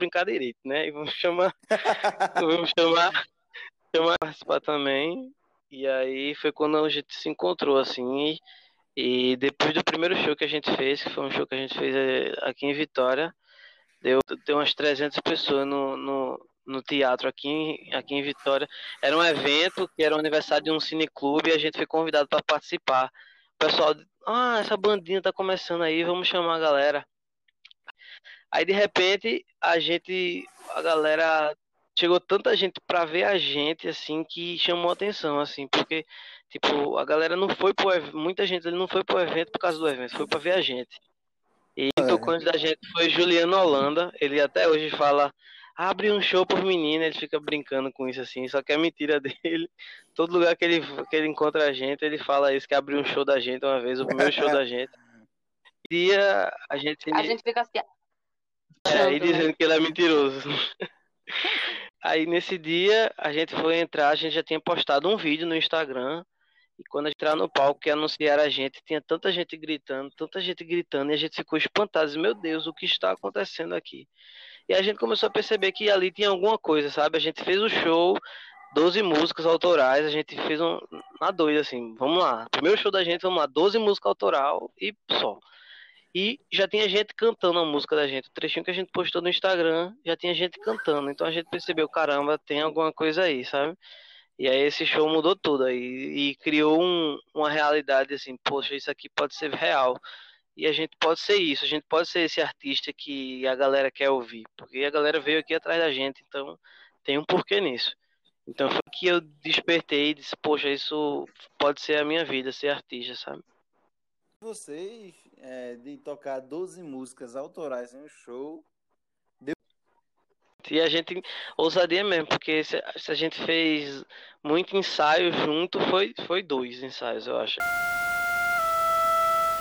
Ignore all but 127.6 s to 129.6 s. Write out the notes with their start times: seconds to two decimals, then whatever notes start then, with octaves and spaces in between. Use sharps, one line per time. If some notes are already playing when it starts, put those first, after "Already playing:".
Already playing: F5
128.59 E5